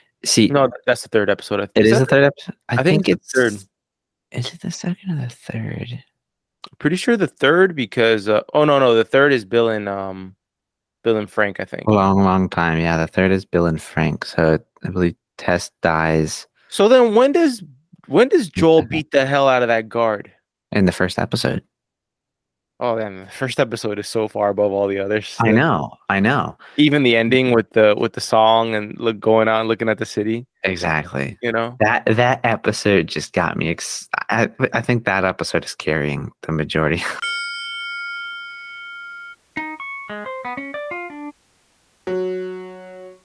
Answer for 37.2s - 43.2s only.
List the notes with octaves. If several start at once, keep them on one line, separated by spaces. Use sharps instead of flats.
F6 C#7
D#4
C#6
G#3
C5
B3
C#4
D5
F4
D4
F#3